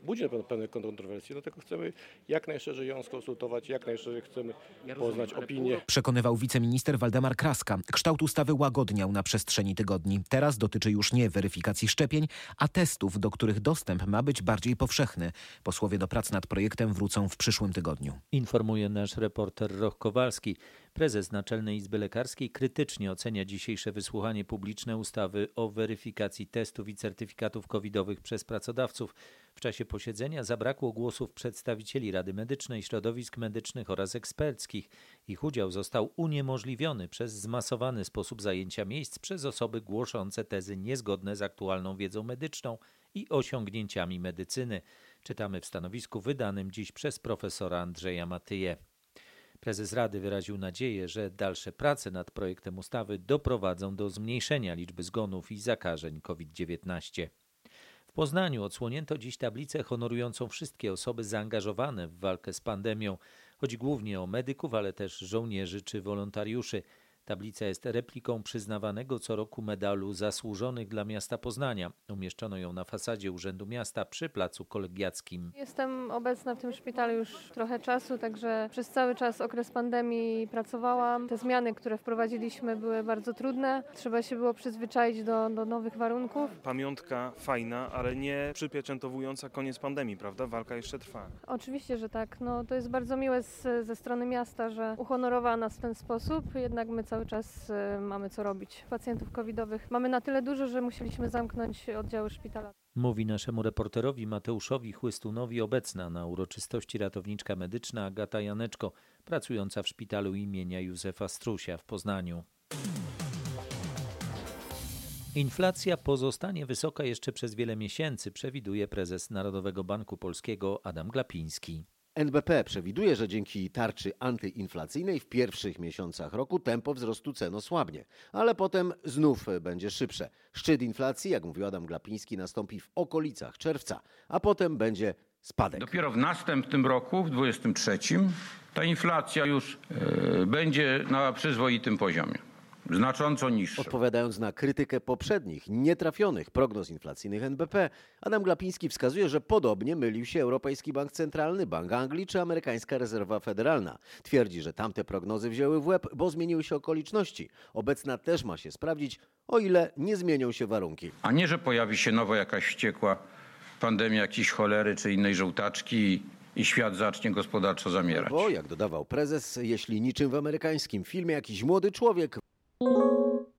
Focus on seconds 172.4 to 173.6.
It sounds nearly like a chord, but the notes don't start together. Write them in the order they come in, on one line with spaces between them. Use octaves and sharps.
B3 C5 A#3 G#4 C#5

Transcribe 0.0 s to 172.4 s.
budzi na pewno pewne kontrowersje, dlatego chcemy jak najszerzej ją skonsultować, jak najszerzej chcemy poznać opinię. Przekonywał wiceminister Waldemar Kraska. Kształt ustawy łagodniał na przestrzeni tygodni. Teraz dotyczy już nie weryfikacji szczepień, a testów, do których dostęp ma być bardziej powszechny. Posłowie do prac nad projektem wrócą w przyszłym tygodniu. Informuje nasz reporter Roch Kowalski. Prezes Naczelnej Izby Lekarskiej krytycznie ocenia dzisiejsze wysłuchanie publiczne ustawy o weryfikacji testów i certyfikatów covidowych przez pracodawców. W czasie posiedzenia zabrakło głosów przedstawicieli Rady Medycznej, środowisk medycznych oraz eksperckich. Ich udział został uniemożliwiony przez zmasowany sposób zajęcia miejsc przez osoby głoszące tezy niezgodne z aktualną wiedzą medyczną i osiągnięciami medycyny. Czytamy w stanowisku wydanym dziś przez profesora Andrzeja Matyję. Prezes Rady wyraził nadzieję, że dalsze prace nad projektem ustawy doprowadzą do zmniejszenia liczby zgonów i zakażeń COVID-19. W Poznaniu odsłonięto dziś tablicę honorującą wszystkie osoby zaangażowane w walkę z pandemią. Chodzi głównie o medyków, ale też żołnierzy czy wolontariuszy. Tablica jest repliką przyznawanego co roku medalu zasłużonych dla miasta Poznania. Umieszczono ją na fasadzie Urzędu Miasta przy Placu Kolegiackim. Jestem obecna w tym szpitalu już trochę czasu, także przez cały czas okres pandemii pracowałam. Te zmiany, które wprowadziliśmy były bardzo trudne. Trzeba się było przyzwyczaić do, do nowych warunków. Pamiątka fajna, ale nie przypieczętowująca koniec pandemii, prawda? Walka jeszcze trwa. Oczywiście, że tak. No, to jest bardzo miłe z, ze strony miasta, że uhonorowała nas w ten sposób. Jednak my cały czas y, mamy co robić. Pacjentów covidowych mamy na tyle dużo, że musieliśmy zamknąć oddziały szpitala. Mówi naszemu reporterowi Mateuszowi Chłystunowi obecna na uroczystości ratowniczka medyczna Agata Janeczko, pracująca w szpitalu imienia Józefa Strusia w Poznaniu. Inflacja pozostanie wysoka jeszcze przez wiele miesięcy, przewiduje prezes Narodowego Banku Polskiego Adam Glapiński. NBP przewiduje, że dzięki tarczy antyinflacyjnej w pierwszych miesiącach roku tempo wzrostu cen osłabnie, ale potem znów będzie szybsze. Szczyt inflacji, jak mówił Adam Glapiński, nastąpi w okolicach czerwca, a potem będzie spadek. Dopiero w następnym roku, w 2023, ta inflacja już yy, będzie na przyzwoitym poziomie znacząco niższe. Odpowiadając na krytykę poprzednich, nietrafionych prognoz inflacyjnych NBP, Adam Glapiński wskazuje, że podobnie mylił się Europejski Bank Centralny, Bank Anglii czy amerykańska rezerwa federalna. Twierdzi, że tamte prognozy wzięły w łeb, bo zmieniły się okoliczności. Obecna też ma się sprawdzić, o ile nie zmienią się warunki. A nie, że pojawi się nowa jakaś wściekła pandemia jakiejś cholery czy innej żołtaczki i świat zacznie gospodarczo zamierać. Bo, jak dodawał prezes, jeśli niczym w amerykańskim filmie jakiś młody człowiek